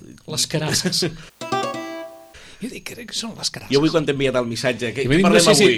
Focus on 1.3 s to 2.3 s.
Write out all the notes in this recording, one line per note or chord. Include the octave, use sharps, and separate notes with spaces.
E4
G4
C#5
E4